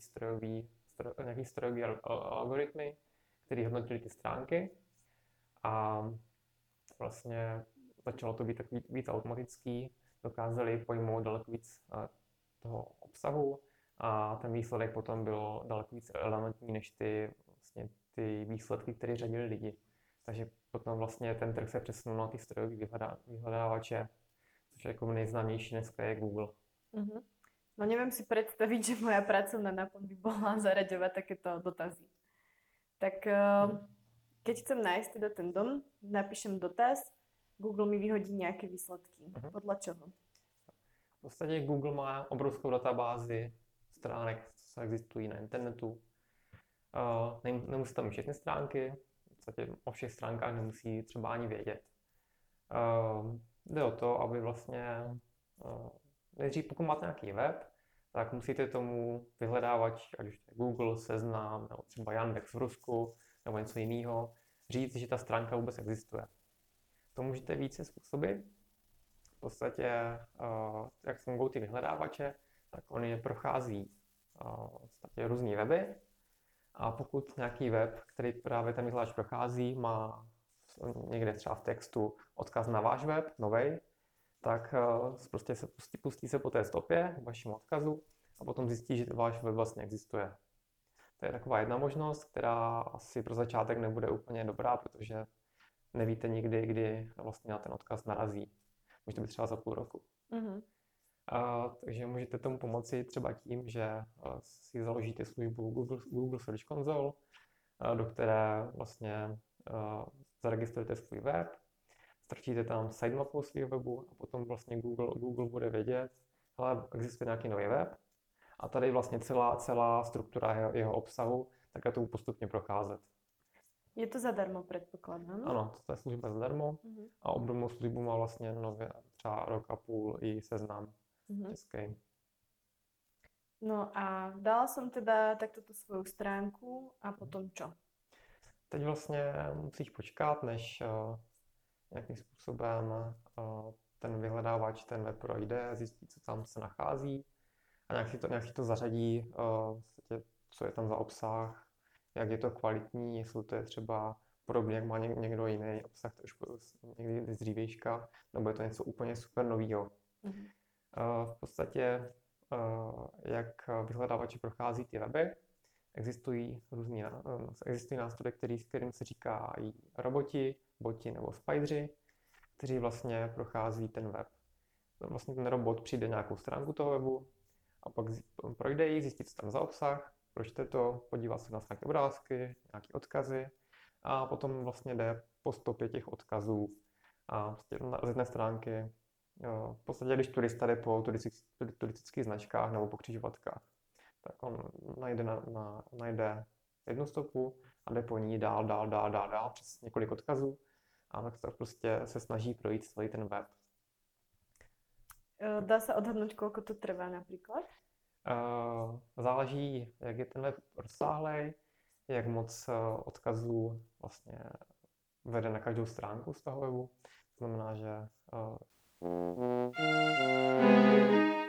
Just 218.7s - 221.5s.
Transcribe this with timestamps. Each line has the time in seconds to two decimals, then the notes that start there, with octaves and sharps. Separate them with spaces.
219.01 F2
219.37 B2
219.78 D#3 F5
220.18 C3
220.59 G#3 B3 G#4
221.11 D#4